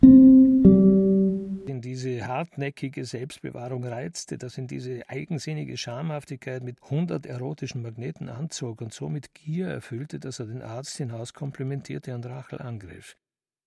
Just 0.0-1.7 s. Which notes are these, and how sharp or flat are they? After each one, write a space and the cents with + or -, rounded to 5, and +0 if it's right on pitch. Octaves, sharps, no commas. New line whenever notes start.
C4 +5
G3 -25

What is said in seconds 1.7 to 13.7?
ihn diese hartnäckige Selbstbewahrung reizte, dass ihn diese eigensinnige Schamhaftigkeit mit hundert erotischen Magneten anzog und so mit Gier erfüllte, dass er den Arzt hinaus komplimentierte und Rachel angriff.